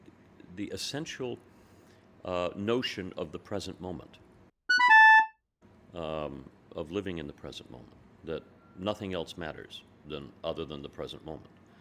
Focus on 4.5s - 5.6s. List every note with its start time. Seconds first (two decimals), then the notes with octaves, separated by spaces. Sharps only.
4.70 F#6
4.80 B5
4.90 A5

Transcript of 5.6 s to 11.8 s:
um, of living in the present moment, that nothing else matters than other than the present moment.